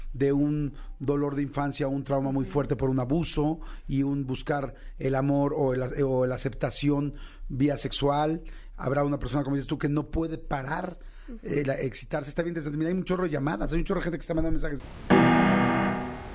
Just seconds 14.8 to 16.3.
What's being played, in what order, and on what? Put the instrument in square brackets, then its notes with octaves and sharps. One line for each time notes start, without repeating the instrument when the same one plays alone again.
[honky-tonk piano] C2 B2 E3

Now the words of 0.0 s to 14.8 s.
de un dolor de infancia, un trauma muy fuerte por un abuso y un buscar el amor o, el- o la aceptación vía sexual. Habrá una persona, como dices tú, que no puede parar eh, la- excitarse está bien interesante. Mira, hay un chorro de llamadas, hay un chorro de gente que está mandando mensajes.